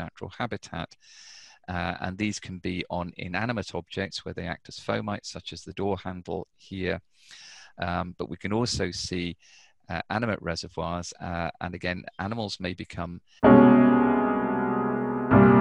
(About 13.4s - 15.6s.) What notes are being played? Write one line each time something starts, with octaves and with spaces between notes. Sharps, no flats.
C2 B2 G#3 C#4
C2 A#2 G3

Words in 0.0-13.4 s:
natural habitat uh, and these can be on inanimate objects where they act as fomites, such as the door handle here. Um, but we can also see uh, animate reservoirs. Uh, and again, animals may become